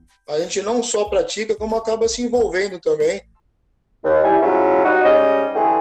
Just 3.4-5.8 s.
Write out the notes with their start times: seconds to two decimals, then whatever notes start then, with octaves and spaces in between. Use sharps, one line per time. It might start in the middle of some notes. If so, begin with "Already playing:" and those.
4.04 D#2
4.24 G3 E4 G#5
4.41 G#2 C#3 F#3 C#4 E4 F4
4.84 G3 D#4 F#4
5.04 G#2 G3 C#4 D#5
5.55 D3 E3 A3 B3 G4 G#4